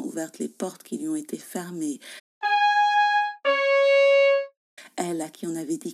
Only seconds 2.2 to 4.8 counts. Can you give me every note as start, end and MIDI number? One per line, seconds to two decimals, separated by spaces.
2.43 3.30 80
3.46 4.40 73